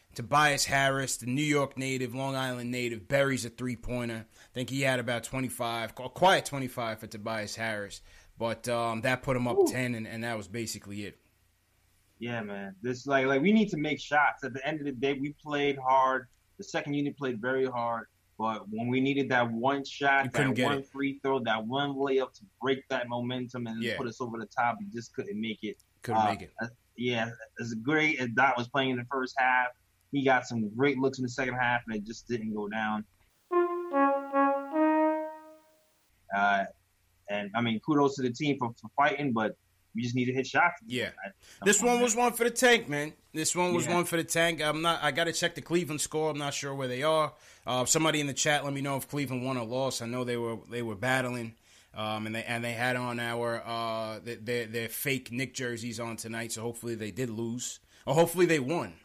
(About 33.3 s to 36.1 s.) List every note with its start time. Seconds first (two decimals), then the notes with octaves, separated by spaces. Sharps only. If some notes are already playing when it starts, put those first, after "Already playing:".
33.52 F4
33.92 C#4
34.33 C#4
34.73 D#4